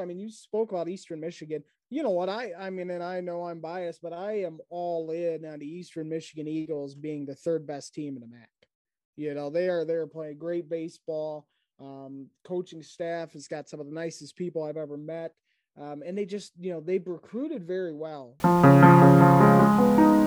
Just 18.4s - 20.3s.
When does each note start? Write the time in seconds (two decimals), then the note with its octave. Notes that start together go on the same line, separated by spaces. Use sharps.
18.44 F3
18.63 C#3
18.83 F3
19.02 C#3
19.21 F3
19.40 G#3
19.59 G#3
19.78 B3
19.98 D#4